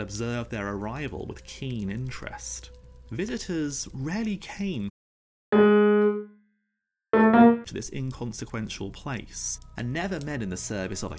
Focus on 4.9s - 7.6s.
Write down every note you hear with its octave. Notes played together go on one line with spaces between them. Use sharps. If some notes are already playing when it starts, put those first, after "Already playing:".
G#3
A3
A#3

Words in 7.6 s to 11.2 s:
to this inconsequential place, and never men in the service of a